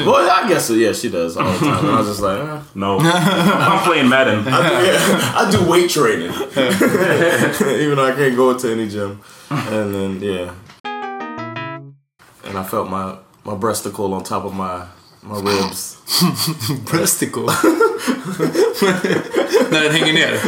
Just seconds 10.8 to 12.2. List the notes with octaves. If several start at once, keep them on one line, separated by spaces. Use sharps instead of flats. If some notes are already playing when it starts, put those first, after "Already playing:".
B3 G#4 G#5
B3 G4 G5
A#3 D#4 D#5
A#2 E4 E5
C#3 E4 E5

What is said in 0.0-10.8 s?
Well, I guess so. Yeah, she does all the time. And I was just like, eh. No. I'm playing Madden. I, do, yeah, I do weight training, even though I can't go to any gym. And then yeah,